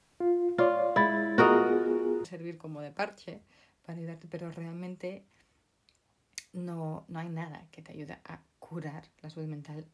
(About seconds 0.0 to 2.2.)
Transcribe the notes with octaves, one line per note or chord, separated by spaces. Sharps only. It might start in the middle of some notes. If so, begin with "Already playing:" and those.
F4
F4 C#5 D5
G#3 E4 A6
B3 F4 F#4 G#4 A#4 D#5